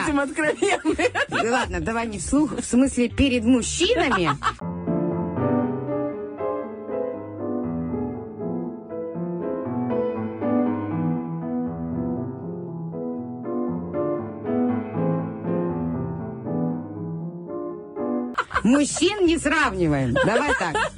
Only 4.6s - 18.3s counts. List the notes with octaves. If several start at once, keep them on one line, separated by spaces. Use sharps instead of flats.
F2
D3 F3 A3 E4
F2
C3 G#3 B3 D4
G#3
D4 G#4
G#3
D4 G#4 C5 E5
A3
C4 G#4 B4 E5
G#2
G#3 B3 D4 F4
E2
B2 A3 D4 G#4
A2
F3 B3 E4 G#4
A3
E4 B4
F3
G#3 C4 E4
B2
A3 E4 B4
A2
G#3 B3 D4 G#4
G#2
E3 B3
E3
B3 E4
E2
C3 F3 B3 E4
C3
F3 G#3
E3
G#3 B3 E4 B4
B2
G#3 B3 D4 F4
F2
D3 G#3 D4 F4
A2
G#3 B3 E4
A2
E3 G#3 C4
A2
F3 G#3 C4
E2
C3 E3
A2
E3 G#3 B3 D4
G#2
E3 G#3
F3
G#3 D4 F4
G#3
B3 D4 F4 G#4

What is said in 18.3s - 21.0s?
мужчин не сравниваем. Давай так.